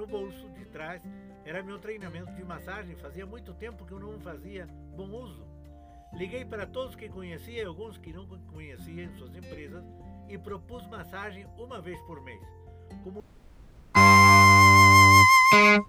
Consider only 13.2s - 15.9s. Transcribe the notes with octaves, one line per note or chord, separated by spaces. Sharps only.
G2 C6
G#3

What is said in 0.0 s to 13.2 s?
no bolso de trás era meu treinamento de massagem. Fazia muito tempo que eu não fazia bom uso. Liguei para todos que conhecia e alguns que não conhecia em suas empresas e propus massagem uma vez por mês. Como